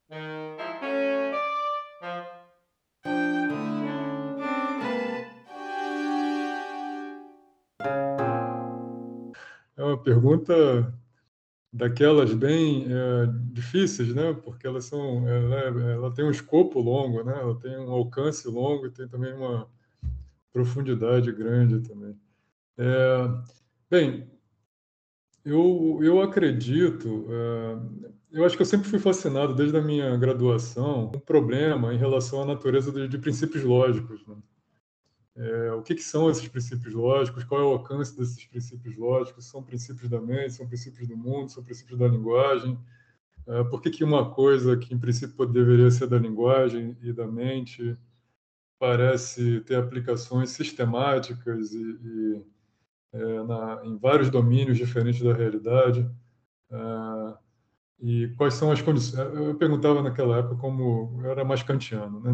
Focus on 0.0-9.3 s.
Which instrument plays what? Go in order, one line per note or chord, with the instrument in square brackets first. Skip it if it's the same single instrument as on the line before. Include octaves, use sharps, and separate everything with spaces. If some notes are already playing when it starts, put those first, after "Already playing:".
[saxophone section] D#3
F3 G#3 D#4 E4
F#3 A3 C#4
D5
F3
[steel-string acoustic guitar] F3 [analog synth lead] D4 [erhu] G5
[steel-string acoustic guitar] D3 [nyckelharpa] A3 D#6 [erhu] E4
[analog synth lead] C#4 [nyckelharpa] D4
[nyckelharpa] C4 D4 [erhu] D6
[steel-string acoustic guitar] C3 G#3 A#3 [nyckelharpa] B4 [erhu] A5
[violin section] D4 F#4 G4 G5 G#5
[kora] C#3 F5
A#2 C4 G#4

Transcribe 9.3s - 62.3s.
é uma pergunta daquelas bem é, difíceis, né? Porque elas são, ela, ela, tem um escopo longo, né? Ela tem um alcance longo e tem também uma profundidade grande também. É, bem, eu, eu acredito, é, eu acho que eu sempre fui fascinado desde a minha graduação um problema em relação à natureza de, de princípios lógicos. Né? É, o que, que, são esses princípios lógicos, qual é o alcance desses princípios lógicos, são princípios da mente, são princípios do mundo, são princípios da linguagem, é, por que, que uma coisa que em princípio deveria ser da linguagem e da mente parece ter aplicações sistemáticas e, e é, na, em vários domínios diferentes da realidade, é, e quais são as condições. Eu perguntava naquela época como era mais kantiano, né?